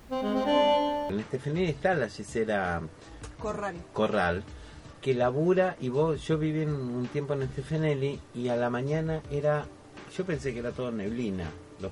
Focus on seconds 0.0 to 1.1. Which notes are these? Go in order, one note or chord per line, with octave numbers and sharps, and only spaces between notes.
C4
G#3
C4
D4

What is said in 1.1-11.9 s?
en este Fenelli está la yesera Corral. Corral que labura y vos yo viví un tiempo en este Fenelli y a la mañana era yo pensé que era todo neblina los